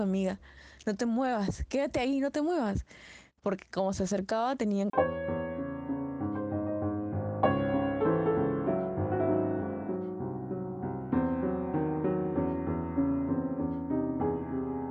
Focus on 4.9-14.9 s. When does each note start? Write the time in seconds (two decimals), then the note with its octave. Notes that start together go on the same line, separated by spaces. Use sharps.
4.93 C5
4.97 E2 C#5
5.28 E2
5.58 C#3
5.89 C#3
6.20 G#2
6.35 C5
6.51 G#2 D#5
6.66 D#5
6.82 G#2
7.12 G#1
7.43 C#2 C#5
7.74 C#3
8.01 A4
8.05 E3 C5
8.26 A4
8.36 C#2
8.67 F#3 E4
8.97 G#1
9.11 F#4
9.20 E4
9.28 F#3 D#4
9.59 G#2
9.89 F#3
10.20 C2
10.51 F#3
10.82 C2
11.12 E2 C4
11.43 F#3
11.74 D#3
12.04 F#3
12.35 E2 C#4
12.67 E2
12.97 C#3 C#4
13.28 E2 C4
13.58 E2 C#4
13.90 C3 D#4
14.20 E2 G#4
14.50 C3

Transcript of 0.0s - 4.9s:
amiga, no te muevas, quédate ahí, no te muevas. Porque como se acercaba tenían